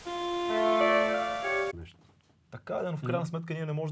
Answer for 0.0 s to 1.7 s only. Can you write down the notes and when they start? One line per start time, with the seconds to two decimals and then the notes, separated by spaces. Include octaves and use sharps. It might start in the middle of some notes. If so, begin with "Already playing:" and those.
0.06 F4
0.48 A3
0.80 D5
1.14 F5
1.42 G4 C#5